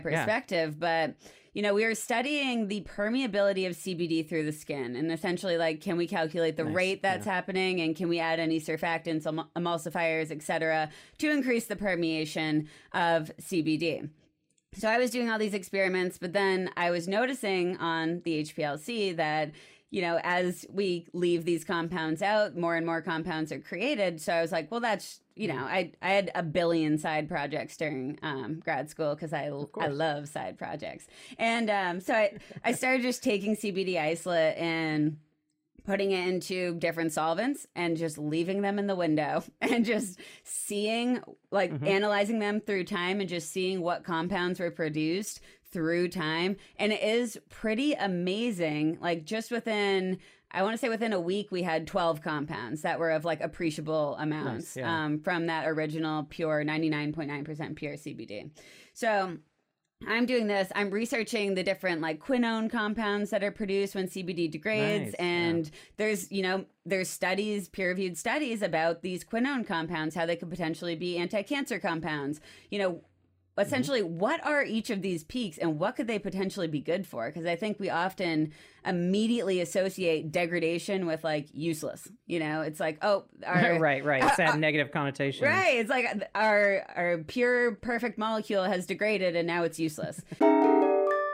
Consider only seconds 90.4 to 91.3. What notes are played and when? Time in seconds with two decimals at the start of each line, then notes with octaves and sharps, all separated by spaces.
90.41 C#4 D#4 G#4 E5 G5 A#5
90.62 G4 A4 F#5
90.82 D5
91.07 D6 A6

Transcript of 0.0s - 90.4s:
perspective. Yeah. But, you know, we were studying the permeability of CBD through the skin and essentially like, can we calculate the nice. rate that's yeah. happening and can we add any surfactants, emulsifiers, et cetera, to increase the permeation of CBD? So I was doing all these experiments, but then I was noticing on the HPLC that you know, as we leave these compounds out, more and more compounds are created. So I was like, well, that's you know, I I had a billion side projects during um, grad school because I I love side projects, and um, so I I started just taking CBD isolate and putting it into different solvents and just leaving them in the window and just seeing like mm-hmm. analyzing them through time and just seeing what compounds were produced through time. And it is pretty amazing like just within I want to say within a week we had 12 compounds that were of like appreciable amounts nice, yeah. um, from that original pure 99.9% pure CBD. So I'm doing this. I'm researching the different like quinone compounds that are produced when CBD degrades. Nice, and yeah. there's, you know, there's studies, peer reviewed studies about these quinone compounds, how they could potentially be anti cancer compounds. You know, essentially mm-hmm. what are each of these peaks and what could they potentially be good for? Because i think we often immediately associate degradation with like useless you know? It's like oh our, right right. It's that uh, negative connotation. Right it's like our our pure perfect molecule has degraded and now it's useless.